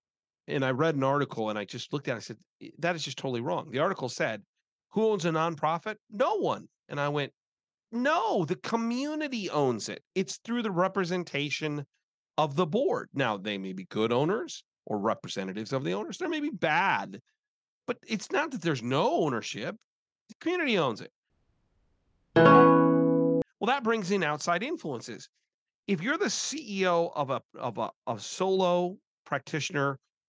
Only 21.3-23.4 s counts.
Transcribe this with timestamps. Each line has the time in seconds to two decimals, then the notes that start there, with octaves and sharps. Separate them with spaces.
22.36 E3
22.45 C#4
22.55 B3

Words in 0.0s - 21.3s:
and I read an article and I just looked at it. I said, that is just totally wrong. The article said, who owns a nonprofit? No one. And I went, no, the community owns it. It's through the representation of the board. Now, they may be good owners or representatives of the owners. They may be bad, but it's not that there's no ownership. The community owns it.